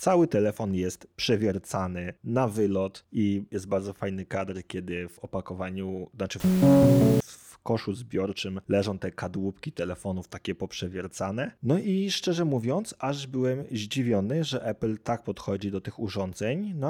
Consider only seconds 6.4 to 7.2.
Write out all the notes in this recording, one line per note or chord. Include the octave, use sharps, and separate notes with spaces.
F#3
C#3 C#4
B2 B3
A3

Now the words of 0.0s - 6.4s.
Cały telefon jest przewiercany na wylot i jest bardzo fajny kadr, kiedy w opakowaniu, znaczy